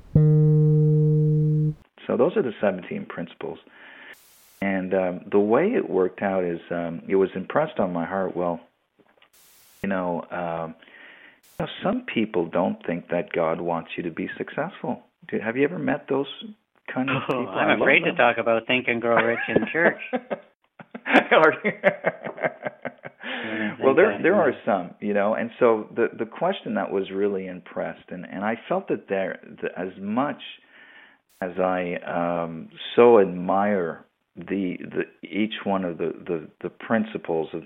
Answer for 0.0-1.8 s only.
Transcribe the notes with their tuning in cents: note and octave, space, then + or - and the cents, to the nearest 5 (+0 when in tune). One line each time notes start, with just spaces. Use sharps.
D#3 -30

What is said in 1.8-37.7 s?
So those are the 17 principles. And um, the way it worked out is um, it was impressed on my heart. Well, you know, um, you know, some people don't think that God wants you to be successful. Do, have you ever met those kind of Oh, people? I I'm afraid to talk about Think and Grow Rich in church. Well, there there that, are some, you know, and so the the question that was really impressed, and and I felt that there the, as much as I um, so admire the the each one of the the, the principles of